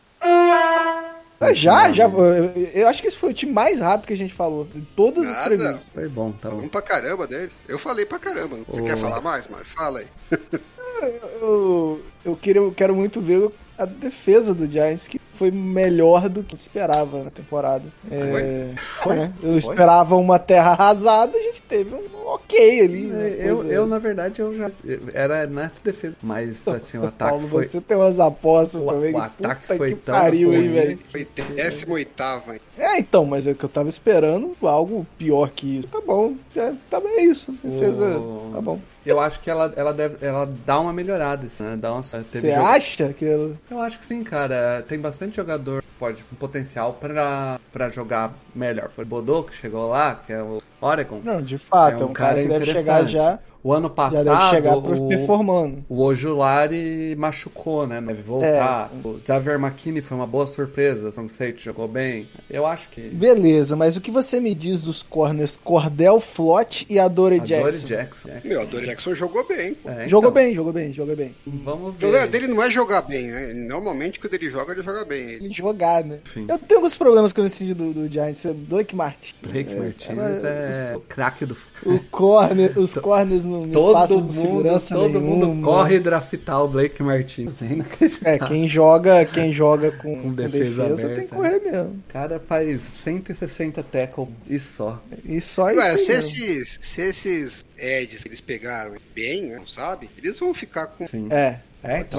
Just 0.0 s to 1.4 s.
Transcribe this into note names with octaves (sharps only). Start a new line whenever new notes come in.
F4
E4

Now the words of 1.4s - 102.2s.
Mas já, já. Eu, eu acho que esse foi o time mais rápido que a gente falou. De todos os Nada. Foi bom, tá bom. Falamos pra caramba deles. Eu falei pra caramba. Você Ô. quer falar mais, Mário? Fala aí. Eu, eu, queria, eu quero muito ver a defesa do Giants, que foi melhor do que esperava na temporada. É, Foi? né? Eu Foi? esperava uma terra arrasada, a gente teve um ok ali. uma Eu, coisa- eu, na verdade, eu já. Era nessa defesa. Mas, assim, o ataque Paulo, foi. você tem umas apostas O- também. o que ataque puta foi que tão pariu, hein, ruim. velho. Foi 18 hein? É, então, mas é que eu tava esperando algo pior que isso. Tá bom, já, tá bem é isso. Defesa, O- tá bom. Eu acho que ela, ela, deve, ela dá uma melhorada, assim, né? Dá uma, teve Você jogo- acha que ela... Eu acho que sim, cara. Tem bastante jogador que pode com potencial pra, pra jogar melhor. O Bodô, que chegou lá, que é o Oregon. Não, de fato, é um, cara, que deve chegar interessante. já, O ano passado, o, performando. o Ojulari machucou, né? Deve voltar. É. O Xavier McKinney foi uma boa surpresa. O Strong Safety jogou bem. Eu acho que... Beleza, mas o que você me diz dos corners Cordell Flott e Adore A Dory Jackson? Jackson. Meu, o Dory Jackson jogou bem. pô. É, Jogou então, bem, jogou bem, jogou bem. Vamos O ver. problema dele não é jogar bem, né? Normalmente quando ele joga, ele joga bem. Ele- Ele jogar, né? Enfim. Eu tenho alguns problemas com esse do, do Giants, é Blake Martins. Blake É, Martinez é o craque do... O corner, os corners não me Todo mundo, segurança todo mundo nenhuma. corre draftar o Blake Martinez. É É, quem joga, quem joga com, Com com defesa defesa, aberta. tem que correr mesmo. O cara faz 160 tackle e só. E só Ué, isso. se esses, se esses Eds que eles pegaram bem, né? Sabe? Eles vão ficar com Sim. É, É, então.